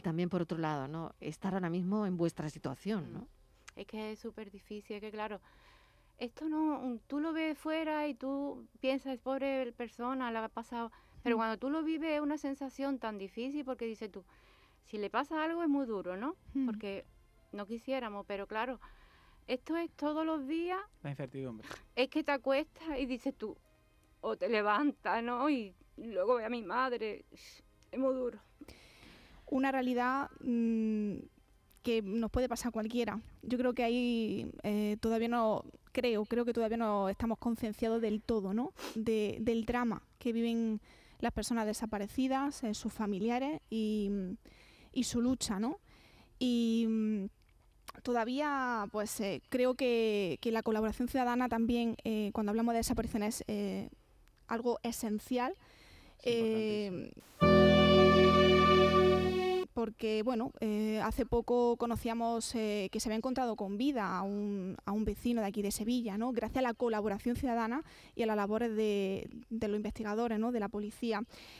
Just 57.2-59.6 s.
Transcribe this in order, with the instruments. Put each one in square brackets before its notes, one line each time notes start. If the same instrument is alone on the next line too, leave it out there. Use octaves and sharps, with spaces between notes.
[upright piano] E1 [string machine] F#4 [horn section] D5